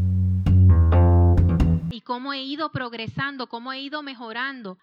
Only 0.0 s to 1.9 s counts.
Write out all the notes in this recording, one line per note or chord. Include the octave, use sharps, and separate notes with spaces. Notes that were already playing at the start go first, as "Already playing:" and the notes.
Already playing: F#2
F#2
E2
F2
F2
E2
E2